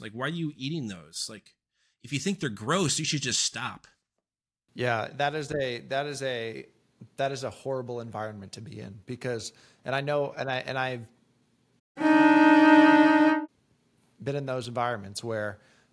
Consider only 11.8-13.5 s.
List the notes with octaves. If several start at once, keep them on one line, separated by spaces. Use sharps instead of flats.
D4 D#4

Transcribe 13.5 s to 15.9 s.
been in those environments where